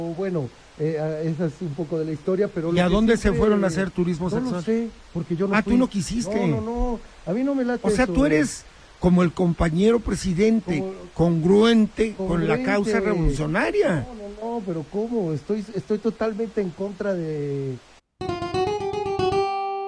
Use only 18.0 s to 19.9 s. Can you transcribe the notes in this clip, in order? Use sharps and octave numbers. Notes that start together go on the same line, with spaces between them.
F#4
F4
F4
F#4
G#4
G4
G#4
G4
F#4
G4